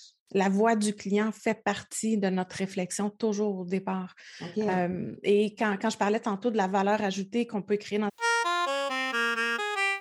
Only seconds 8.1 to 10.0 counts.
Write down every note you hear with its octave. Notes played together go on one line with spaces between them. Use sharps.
A#4
F4
C#4
C4
A#3
A#3
G#4
G4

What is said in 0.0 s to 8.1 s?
la voix du client fait partie de notre réflexion toujours au départ. Euh, et quand, quand je parlais tantôt de la valeur ajoutée qu'on peut créer dans